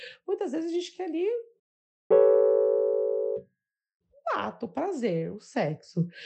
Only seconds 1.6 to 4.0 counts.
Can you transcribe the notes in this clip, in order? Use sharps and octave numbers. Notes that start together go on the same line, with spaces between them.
G4 A4 B4 C#5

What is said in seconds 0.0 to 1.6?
muitas vezes a gente quer ali